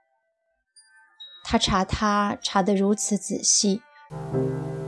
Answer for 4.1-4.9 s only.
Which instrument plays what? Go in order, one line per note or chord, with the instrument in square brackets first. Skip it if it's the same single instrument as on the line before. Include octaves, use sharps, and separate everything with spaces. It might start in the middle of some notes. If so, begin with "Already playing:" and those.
Already playing: [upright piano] C2 C3 D#3
C2 C3 D#3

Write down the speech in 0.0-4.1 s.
他查他查得如此仔细，